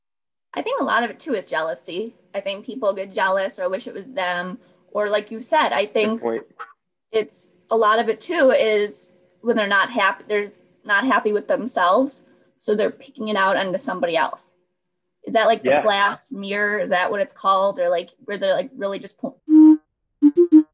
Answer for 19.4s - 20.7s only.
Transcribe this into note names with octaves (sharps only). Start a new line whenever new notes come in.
D#4
D4
F4
D#4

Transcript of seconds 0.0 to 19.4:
I think a lot of it too is jealousy. I think people get jealous or wish it was them, or like you said, I think it's a lot of it too is when they're not happy. They're not happy with themselves so they're picking it out onto somebody else is that like the yeah. glass mirror is that what it's called or like where they're like really just po-